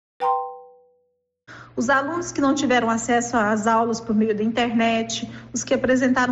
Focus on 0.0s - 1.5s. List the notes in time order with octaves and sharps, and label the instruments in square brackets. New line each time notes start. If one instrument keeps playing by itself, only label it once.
[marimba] B4 G5 A#5 C6